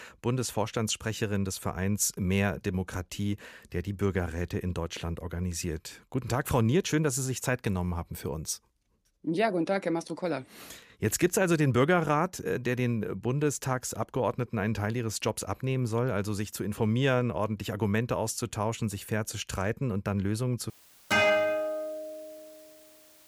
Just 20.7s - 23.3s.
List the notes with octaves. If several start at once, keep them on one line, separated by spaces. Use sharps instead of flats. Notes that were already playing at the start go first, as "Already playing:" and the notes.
D#4 G#4 F5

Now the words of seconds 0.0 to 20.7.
Bundesvorstandssprecherin des Vereins Mehr Demokratie, der die Bürgerräte in Deutschland organisiert. Guten Tag, Frau Niert, schön, dass Sie sich Zeit genommen haben für uns. Ja, guten Tag, Herr Mastrocolla. Jetzt gibt's also den Bürgerrat, äh, der den Bundestagsabgeordneten einen Teil ihres Jobs abnehmen soll, also sich zu informieren, ordentlich Argumente auszutauschen, sich fair zu streiten und dann Lösungen zu